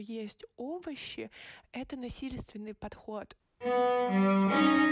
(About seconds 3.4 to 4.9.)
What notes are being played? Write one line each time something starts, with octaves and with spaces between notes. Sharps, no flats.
B3
G3
C#4 D#4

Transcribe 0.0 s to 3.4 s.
есть овощи, это насильственный подход.